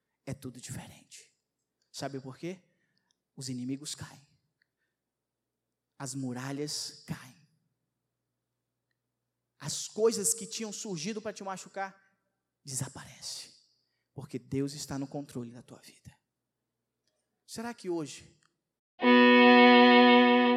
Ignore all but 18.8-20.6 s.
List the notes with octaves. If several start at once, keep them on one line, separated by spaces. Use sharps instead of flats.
B3 F#4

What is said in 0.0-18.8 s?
é tudo diferente. Sabe por quê? Os inimigos caem, as muralhas caem, as coisas que tinham surgido para te machucar desaparecem, porque Deus está no controle da tua vida. Será que hoje